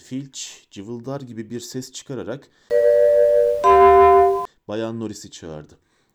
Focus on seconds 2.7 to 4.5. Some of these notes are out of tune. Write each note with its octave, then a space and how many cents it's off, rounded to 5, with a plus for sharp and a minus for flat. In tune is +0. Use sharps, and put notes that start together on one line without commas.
B4 -45 D5 +0
G4 -5 F5 +10 C6 -45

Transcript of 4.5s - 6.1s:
Bayan Norris'i çağırdı.